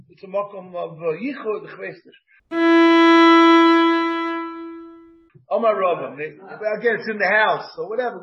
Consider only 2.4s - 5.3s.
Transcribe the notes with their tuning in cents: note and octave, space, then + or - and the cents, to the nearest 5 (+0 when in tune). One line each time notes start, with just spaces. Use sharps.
E4 +15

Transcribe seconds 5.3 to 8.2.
Omar Rabban. Again, it's in the house, so whatever.